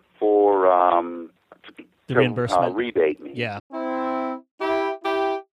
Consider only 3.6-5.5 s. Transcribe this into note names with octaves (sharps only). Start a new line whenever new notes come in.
C4 E4
E4 G4
E4 G4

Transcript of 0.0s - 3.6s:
for um, to, The to, reimbursement. uh, rebate me. Yeah.